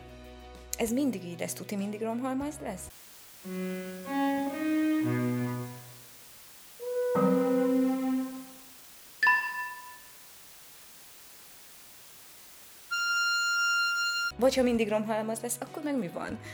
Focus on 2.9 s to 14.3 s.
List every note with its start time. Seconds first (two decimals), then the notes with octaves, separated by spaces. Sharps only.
3.45 F#3
4.07 C#4
4.49 D#4
5.04 B2
6.82 B4
7.15 D#3 F#3 G3 C4
9.23 B5 A6
12.92 F6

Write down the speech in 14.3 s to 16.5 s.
Vagy ha mindig romhalmaz lesz, akkor meg mi van?